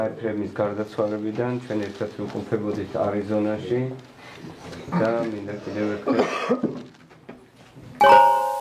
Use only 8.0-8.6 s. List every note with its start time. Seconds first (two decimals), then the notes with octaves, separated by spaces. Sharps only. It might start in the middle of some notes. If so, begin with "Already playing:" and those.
8.01 G#5
8.04 C#5
8.06 C6
8.09 A#5
8.12 C5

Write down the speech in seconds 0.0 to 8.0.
ეფრემის გარდაცვალებიდან ჩვენ ერთად ვიმყოფებოდით არიზონაში და მინდა კიდევ ერთხელ